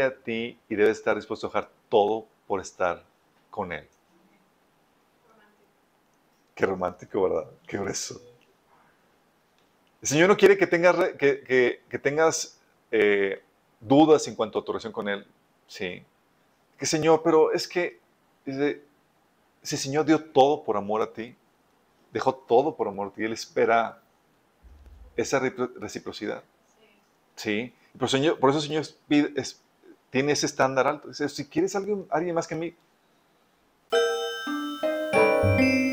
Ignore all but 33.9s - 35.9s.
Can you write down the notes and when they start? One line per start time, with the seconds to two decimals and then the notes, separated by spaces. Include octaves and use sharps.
33.92 A#4 E5 G5 E6 G6
34.47 D4
34.83 D#4 C5 D#5
35.13 C#4 D#4 G4 A4 B4 D5 D7
35.43 G2
35.58 C4 C7 E7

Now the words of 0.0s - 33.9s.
a ti y debe estar dispuesto a dejar todo por estar con Él. Qué romántico, ¿verdad? Qué grueso. El Señor no quiere que tengas, eh, dudas en cuanto a tu relación con Él. Sí. Que Señor, pero es que ese, Señor dio todo por amor a ti. Dejó todo por amor a ti. Él espera esa reciprocidad. Sí. Por, Señor, eso el Señor tiene ese estándar alto. Dice, si quieres alguien, alguien más que mí,